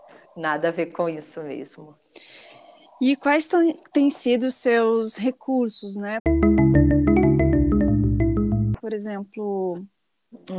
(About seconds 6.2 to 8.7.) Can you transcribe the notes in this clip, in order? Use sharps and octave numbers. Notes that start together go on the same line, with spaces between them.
D2 E4
G#3 E4
C#3 E4
D2 D4
D2 D4
G#3 E4
F#4
C#3 E4
D2 E4
B1 D4
G#3
D4
A2
B1
B1 E4
G#3
A2